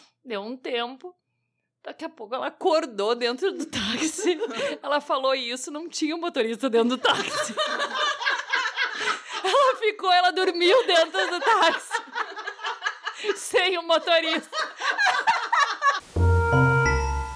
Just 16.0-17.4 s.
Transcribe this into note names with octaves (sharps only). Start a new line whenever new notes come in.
F2 A#4
C3 B5
C#2 A5 B6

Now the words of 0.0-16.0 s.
deu um tempo, daqui a pouco ela acordou dentro do táxi, ela falou isso, não tinha um motorista dentro do táxi. Ela ficou, ela dormiu dentro do táxi. Sem o motorista.